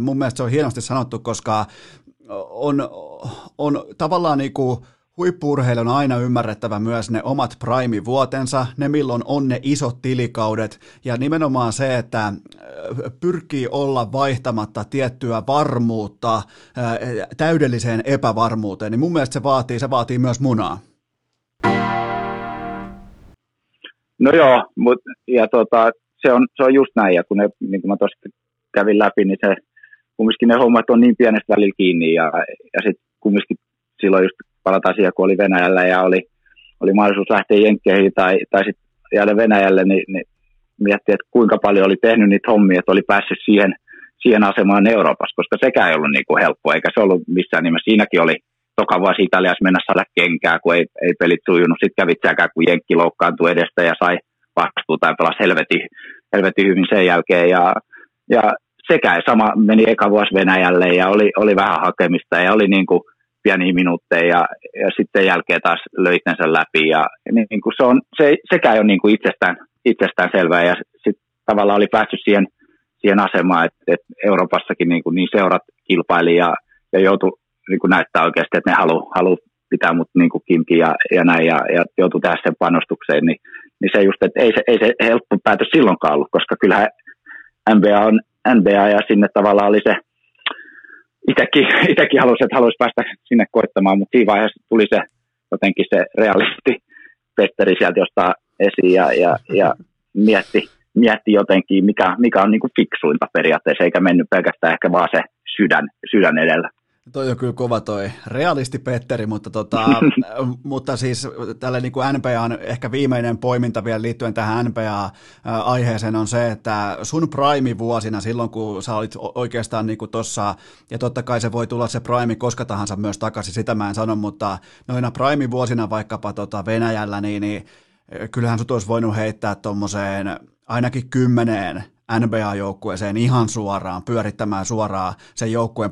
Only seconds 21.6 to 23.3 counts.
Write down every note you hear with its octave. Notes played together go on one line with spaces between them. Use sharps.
A#2 D#3 G3 F4 B6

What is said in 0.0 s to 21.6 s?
Mun mielestä se on hienosti sanottu, koska on, on tavallaan niin kuin Huippurheilun on aina ymmärrettävä myös ne omat prime-vuotensa, ne milloin on ne isot tilikaudet ja nimenomaan se, että äh, pyrkii olla vaihtamatta tiettyä varmuutta äh, täydelliseen epävarmuuteen, niin mun mielestä se vaatii, se vaatii myös munaa.